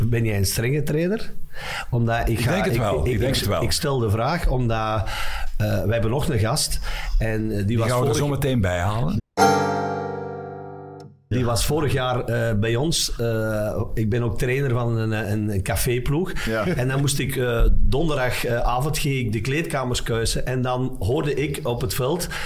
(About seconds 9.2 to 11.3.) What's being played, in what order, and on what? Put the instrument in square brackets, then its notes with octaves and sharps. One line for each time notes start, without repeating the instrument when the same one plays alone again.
[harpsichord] G2 D3 A#3 C#4 G5 C#6